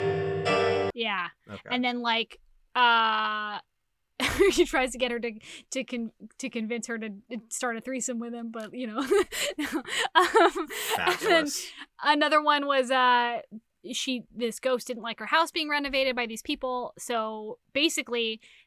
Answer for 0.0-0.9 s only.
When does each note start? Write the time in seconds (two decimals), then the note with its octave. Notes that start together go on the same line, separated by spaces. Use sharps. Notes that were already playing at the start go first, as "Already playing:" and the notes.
Already playing: A1 G2 D#3
0.46 G2 D3 G3 A#3 D5 E5